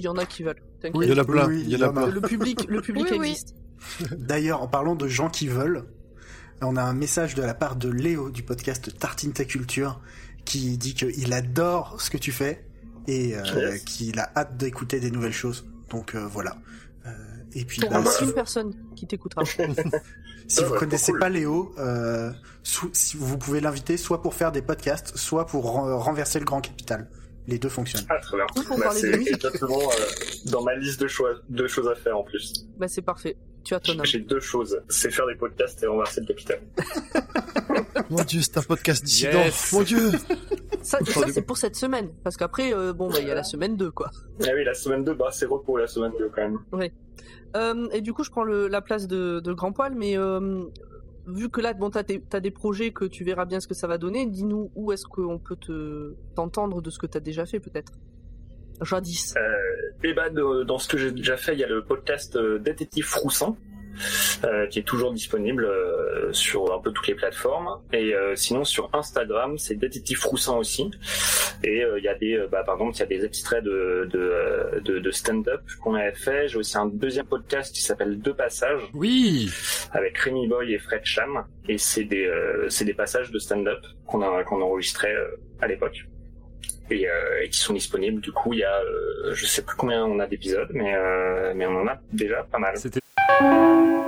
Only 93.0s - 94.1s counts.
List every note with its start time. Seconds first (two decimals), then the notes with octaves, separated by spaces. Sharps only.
93.18 G5
93.29 C#5
93.40 C#4
93.52 E4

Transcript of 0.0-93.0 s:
y en a qui veulent. Il y en a plein, Oui, il y en a plein. Le public, le public Oui, oui. existe. D'ailleurs, en parlant de gens qui veulent, on a un message de la part de Léo du podcast Tartine ta culture qui dit qu'il adore ce que tu fais et euh, Yes. qu'il a hâte d'écouter des nouvelles choses. Donc euh, voilà. Euh, et puis bah, si, une personne qui t'écoutera. si vous connaissez cool. pas Léo, euh, sou- si vous pouvez l'inviter soit pour faire des podcasts, soit pour ren- renverser le grand capital. Les deux fonctionnent. Ah, très bien. Bah, parler c'est exactement euh, dans ma liste de, choix, de choses à faire en plus. bah c'est parfait. Tu as ton homme. J'ai deux choses. C'est faire des podcasts et renverser le capital. Mon dieu, c'est un podcast dissident. Yes. Mon dieu Ça, ça c'est pour cette semaine. Parce qu'après, euh, bon, bah il y a la semaine 2, quoi. Ah oui, la semaine 2, bah, c'est repos la semaine 2 quand même. Euh, et du coup, je prends le, la place de, de Grand Poil, mais euh, vu que là, bon, t'as, des projets que tu verras bien ce que ça va donner, dis-nous où est-ce qu'on peut te t'entendre de ce que t'as déjà fait, peut-être? Jadis. Et bah, de- dans ce que j'ai déjà fait, il y a le podcast euh, Détective Froussin. Euh, qui est toujours disponible euh, sur un peu toutes les plateformes. Et euh, sinon sur Instagram c'est Détective Froussin aussi. Et euh, il y a des euh, bah, par exemple il y a des extraits de de, de, de stand-up qu'on avait fait. J'ai aussi un deuxième podcast qui s'appelle Deux passages. Oui. avec Rémi Boy et Fred Cham. Et c'est des euh, c'est des passages de stand-up qu'on a qu'on enregistrait à l'époque et, euh, et qui sont disponibles du coup il y a euh, je sais plus combien on a d'épisodes mais euh, mais on en a déjà pas mal C'était